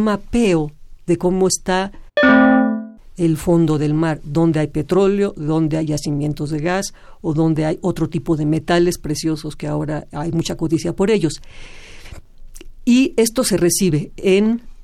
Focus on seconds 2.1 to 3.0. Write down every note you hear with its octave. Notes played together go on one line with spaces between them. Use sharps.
D5
C4
A3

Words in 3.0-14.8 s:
el fondo del mar, donde hay petróleo, donde hay yacimientos de gas o donde hay otro tipo de metales preciosos que ahora hay mucha codicia por ellos. Y esto se recibe en,